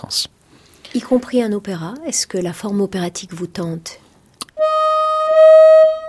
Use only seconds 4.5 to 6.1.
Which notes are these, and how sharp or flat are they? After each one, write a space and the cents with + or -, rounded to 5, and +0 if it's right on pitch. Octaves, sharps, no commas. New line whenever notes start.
D#5 +5
D#5 +30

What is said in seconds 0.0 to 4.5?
sens. Y compris un opéra Est-ce que la forme opératique vous tente?